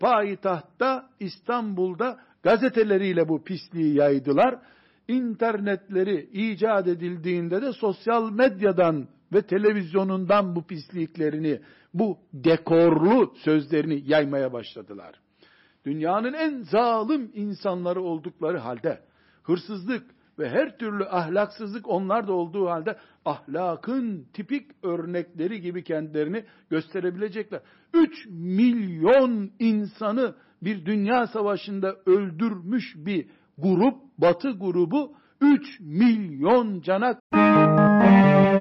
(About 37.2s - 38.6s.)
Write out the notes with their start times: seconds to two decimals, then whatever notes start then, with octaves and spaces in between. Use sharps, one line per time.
37.33 G#3 D#4
37.55 D#3
37.78 G#3
38.00 G3 A#3
38.24 D3